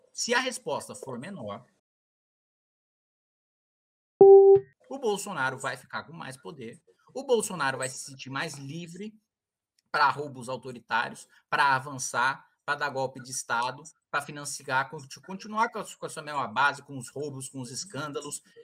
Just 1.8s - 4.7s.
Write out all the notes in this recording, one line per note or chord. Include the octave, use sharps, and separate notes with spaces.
G4